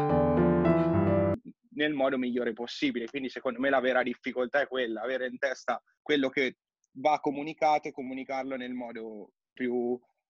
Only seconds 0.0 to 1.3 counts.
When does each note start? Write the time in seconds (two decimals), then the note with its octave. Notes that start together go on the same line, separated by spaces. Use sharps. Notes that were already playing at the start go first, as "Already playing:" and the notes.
Already playing: D3 G5
0.09 E2 D5
0.37 F3 D5
0.65 E3 E5
0.93 G2
1.07 D5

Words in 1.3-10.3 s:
nel modo migliore possibile. Quindi secondo me la vera difficoltà è quella, avere in testa quello che va comunicato e comunicarlo nel modo più